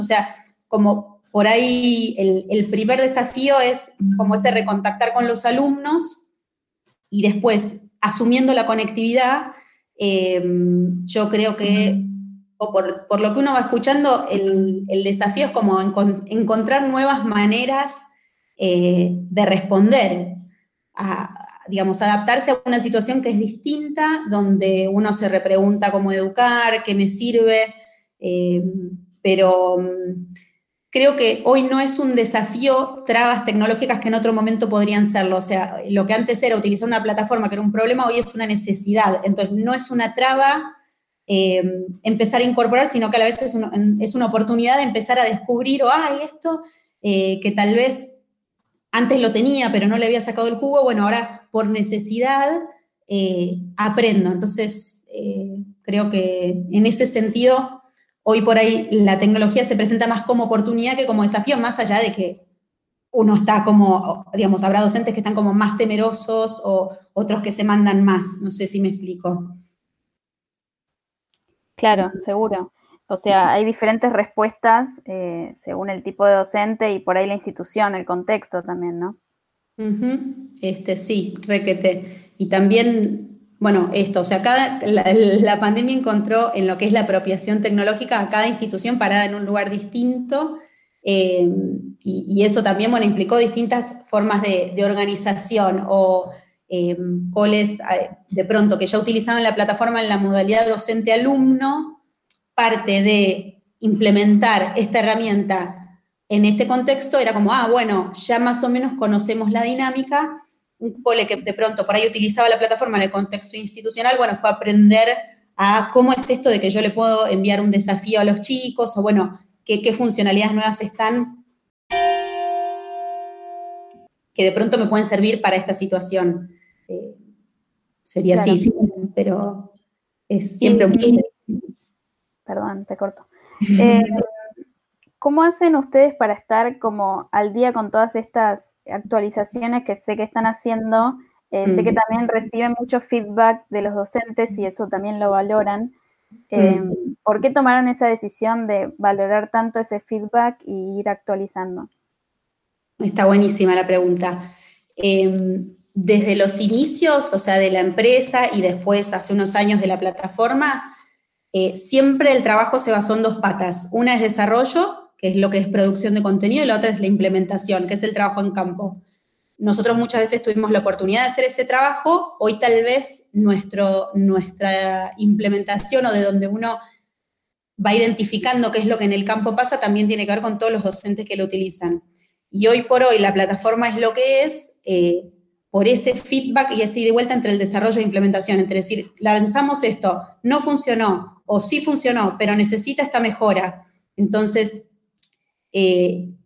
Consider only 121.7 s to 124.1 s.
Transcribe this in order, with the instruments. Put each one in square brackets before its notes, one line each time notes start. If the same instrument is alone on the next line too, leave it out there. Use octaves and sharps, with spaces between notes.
[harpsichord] F4 G4 G5 A#5 B5 D6